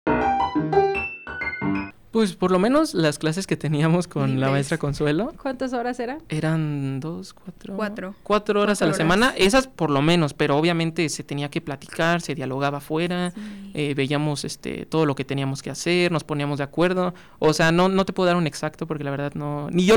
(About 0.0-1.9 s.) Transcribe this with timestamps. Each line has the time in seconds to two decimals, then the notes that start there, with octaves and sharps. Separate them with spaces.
0.07 B1
0.21 G5
0.40 B5
0.55 D#3
0.73 G4
0.95 E7
1.27 F#6
1.41 C7
1.62 G2
1.75 D#7